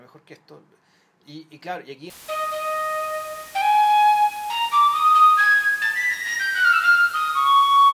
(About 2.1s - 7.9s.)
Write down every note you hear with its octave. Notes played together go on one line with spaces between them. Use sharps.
D#5
D#5
G5
G#5
A#5
D6
D#6
D#6
G#6
A6
B6
A#6
A#6
G6
F#6
F6
E6
F6
D#6
C#6